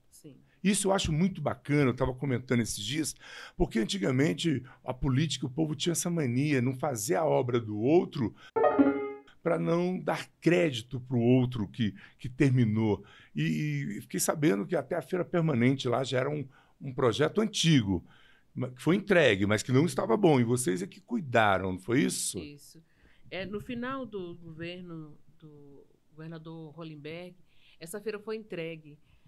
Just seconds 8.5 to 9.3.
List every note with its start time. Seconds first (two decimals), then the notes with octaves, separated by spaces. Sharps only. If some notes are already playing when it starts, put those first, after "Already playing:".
8.56 A4
8.64 D#5
8.71 G#4
8.78 C#4
8.86 G#4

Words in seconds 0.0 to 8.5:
Sim. Isso eu acho muito bacana, eu estava comentando esses dias, porque antigamente a política, o povo tinha essa mania, não fazer a obra do outro